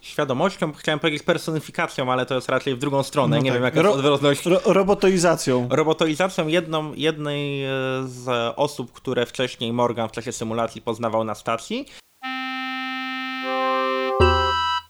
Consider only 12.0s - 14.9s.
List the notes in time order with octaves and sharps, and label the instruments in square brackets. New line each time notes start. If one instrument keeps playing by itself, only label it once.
[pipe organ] C4
[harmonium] G4 C5
[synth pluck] E2 F#4 E7 [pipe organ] B5 E6 G6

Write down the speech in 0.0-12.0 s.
Świadomością, chciałem powiedzieć personifikacją, ale to jest raczej w drugą stronę, No nie tak. wiem jaka jest Ro- odwrotność Ro robotoizacją. robotoizacją jedną, jednej e, z osób, które wcześniej Morgan w czasie symulacji poznawał na stacji